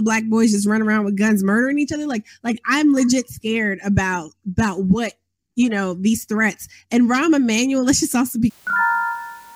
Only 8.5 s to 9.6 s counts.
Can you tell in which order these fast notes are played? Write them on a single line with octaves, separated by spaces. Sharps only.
F#6 F6 B5 A6 A#5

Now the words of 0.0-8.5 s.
black boys just run around with guns murdering each other like like i'm legit scared about about what you know these threats and Rahm Emanuel let's just also be